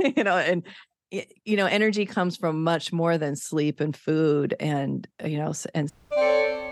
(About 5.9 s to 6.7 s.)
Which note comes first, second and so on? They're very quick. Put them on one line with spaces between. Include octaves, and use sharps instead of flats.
D5 C4 A4 C#5